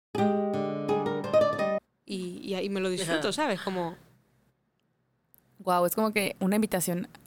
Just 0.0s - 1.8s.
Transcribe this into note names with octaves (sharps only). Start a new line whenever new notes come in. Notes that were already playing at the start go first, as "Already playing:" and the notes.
G#4
G#3 G4
D3
G3 G#4
A#4
D3 C5
D#5
D5
D5
G3 D#5